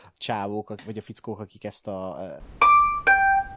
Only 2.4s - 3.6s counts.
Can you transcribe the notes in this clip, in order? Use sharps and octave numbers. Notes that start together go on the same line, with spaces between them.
D6
G5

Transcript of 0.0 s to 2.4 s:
csávók, vagy a fickók, akik ezt a,